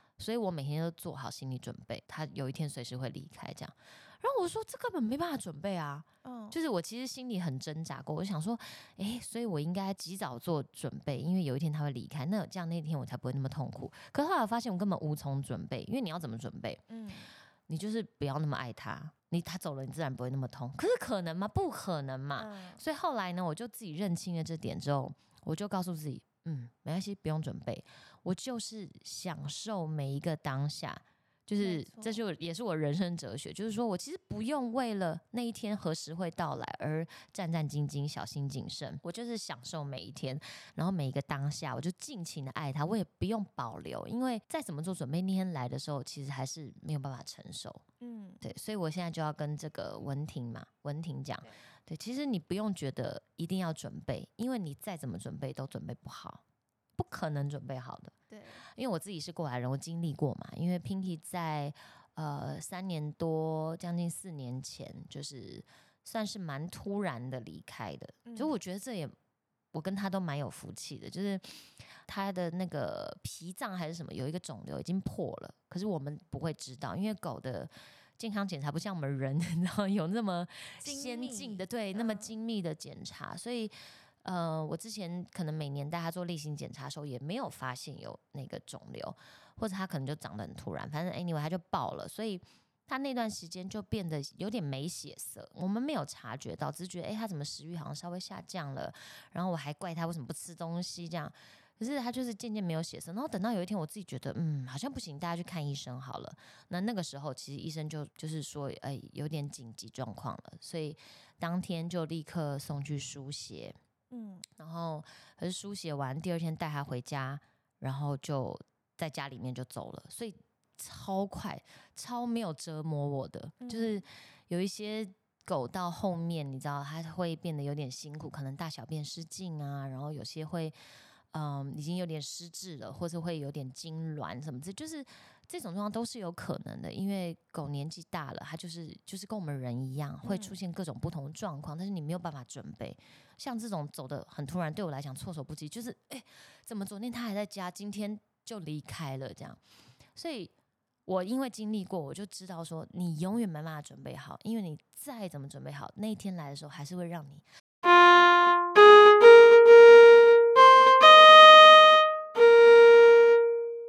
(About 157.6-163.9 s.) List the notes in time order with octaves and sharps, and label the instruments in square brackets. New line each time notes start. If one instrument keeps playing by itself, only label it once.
[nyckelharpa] F4
G#4
A#4
A#4
C5
D#5
A#4